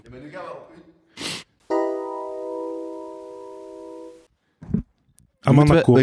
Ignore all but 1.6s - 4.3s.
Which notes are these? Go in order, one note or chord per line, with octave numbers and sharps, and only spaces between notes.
E4 G4 B4 D#5 A#5 B5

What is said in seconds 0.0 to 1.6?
Je